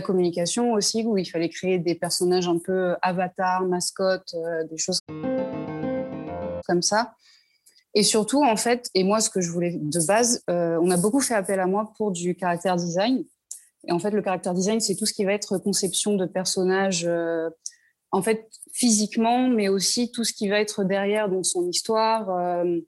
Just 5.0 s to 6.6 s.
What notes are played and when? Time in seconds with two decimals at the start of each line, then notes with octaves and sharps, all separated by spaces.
5.08 D#3
5.23 C4
5.38 A3
5.53 D#3
5.67 D#3
5.83 C4
5.97 A3
6.12 D#3
6.27 F2
6.42 A3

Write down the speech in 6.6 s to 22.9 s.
comme ça. Et surtout, en fait, et moi, ce que je voulais de base, euh, on a beaucoup fait appel à moi pour du caractère design. Et en fait, le caractère design, c'est tout ce qui va être conception de personnages en fait, physiquement, mais aussi tout ce qui va être derrière, dans son histoire, euh,